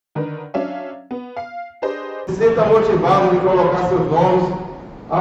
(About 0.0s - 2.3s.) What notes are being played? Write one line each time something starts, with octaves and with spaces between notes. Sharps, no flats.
D3 D#3 A#4 B4 D5
F#3 C#4 D4 C#5 E5 F5
B3
F5 C7
D4 G4 G#4 B4 C5 D#5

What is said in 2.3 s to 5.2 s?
sintam motivadas de colocar seus nomes a